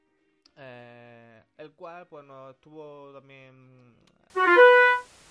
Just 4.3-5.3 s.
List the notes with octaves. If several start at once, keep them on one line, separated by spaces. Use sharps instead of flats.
F#4
F4
B4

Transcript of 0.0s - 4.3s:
Eh, el cual pues nos estuvo también